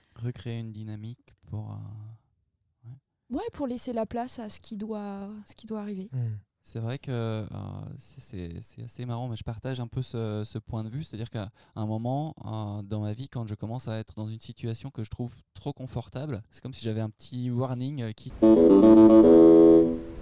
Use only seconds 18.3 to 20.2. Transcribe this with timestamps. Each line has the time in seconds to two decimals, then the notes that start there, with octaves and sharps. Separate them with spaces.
18.42 A2
18.56 E2
18.69 G2
18.82 A2
18.95 A2
19.09 A2
19.23 E2